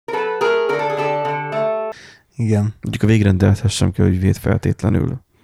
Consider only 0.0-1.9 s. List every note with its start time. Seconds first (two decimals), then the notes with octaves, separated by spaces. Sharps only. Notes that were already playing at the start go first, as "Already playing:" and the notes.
0.08 A#4
0.13 F#3 A4 B4
0.41 A3 G#4 A#4
0.69 D3 A#4
0.79 A4
0.90 G#4
0.97 D3 G4 A4
1.25 D3
1.52 A3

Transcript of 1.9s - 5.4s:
Igen. Mondjuk a végrendelethez sem kell ügyvéd feltétlenül.